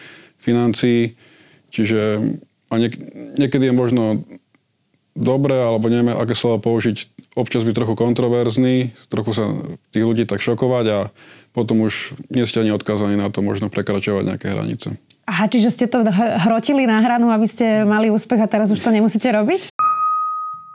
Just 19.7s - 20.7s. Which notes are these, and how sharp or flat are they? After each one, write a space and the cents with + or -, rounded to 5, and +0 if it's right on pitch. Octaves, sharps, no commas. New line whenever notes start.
D#6 +15